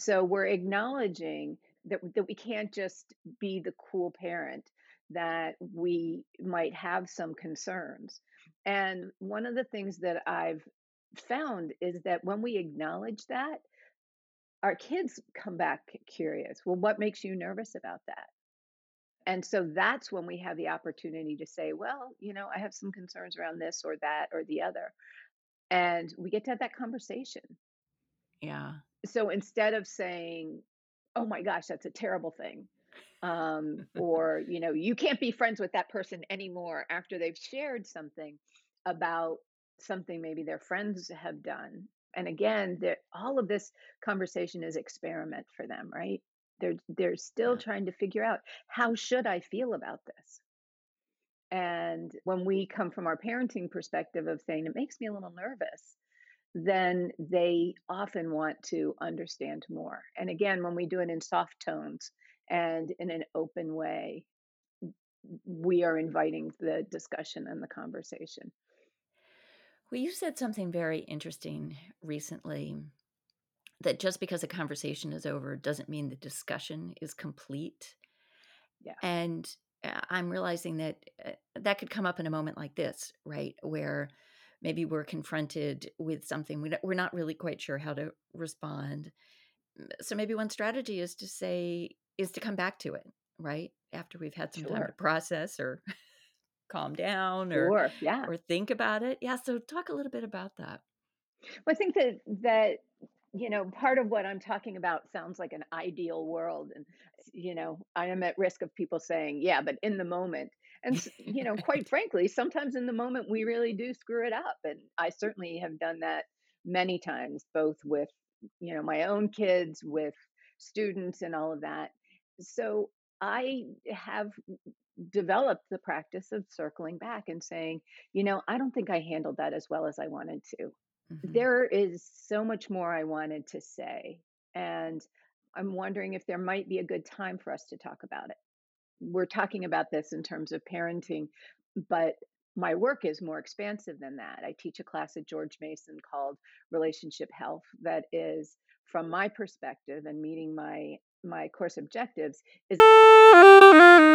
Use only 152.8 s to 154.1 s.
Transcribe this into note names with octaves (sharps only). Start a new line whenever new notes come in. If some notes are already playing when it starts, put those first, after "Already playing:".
Already playing: A4
F4
G4
G4
D#4
F4
D#4